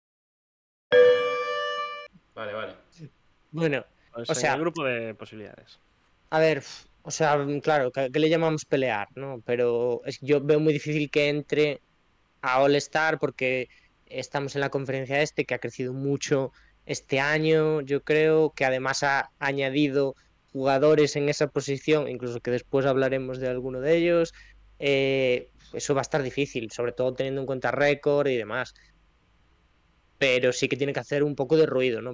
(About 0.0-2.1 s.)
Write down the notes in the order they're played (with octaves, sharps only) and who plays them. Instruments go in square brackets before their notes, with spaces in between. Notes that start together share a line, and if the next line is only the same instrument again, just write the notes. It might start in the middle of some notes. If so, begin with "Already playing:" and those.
[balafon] B4 [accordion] D5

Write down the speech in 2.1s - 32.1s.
Vale, vale. Bueno, Pues O sea- el grupo de posibilidades. a ver, o sea, claro, que, que le llamamos pelear, ¿no? Pero es, yo veo muy difícil que entre a All Star porque estamos en la conferencia este que ha crecido mucho este año, yo creo que además ha añadido jugadores en esa posición, incluso que después hablaremos de alguno de ellos. eh, eso va a estar difícil, sobre todo teniendo en cuenta récord y demás. Pero sí que tiene que hacer un poco de ruido, ¿no?